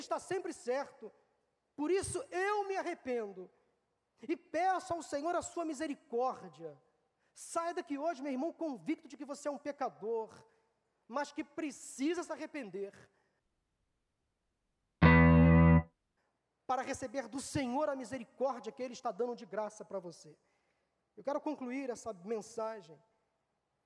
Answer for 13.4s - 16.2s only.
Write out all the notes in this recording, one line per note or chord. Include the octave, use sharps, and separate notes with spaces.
E2 B3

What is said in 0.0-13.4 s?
está sempre certo. Por isso eu me arrependo e peço ao Senhor a sua misericórdia. Saia daqui hoje, meu irmão, convicto de que você é um pecador, mas que precisa se arrepender,